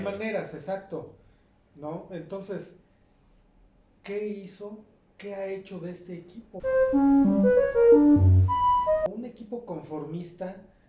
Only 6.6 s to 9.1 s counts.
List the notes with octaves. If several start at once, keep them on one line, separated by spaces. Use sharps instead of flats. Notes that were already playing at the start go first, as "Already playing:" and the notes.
C5
C#4
G3
B4
C#5
A#4
D4
F#2
B5
D#5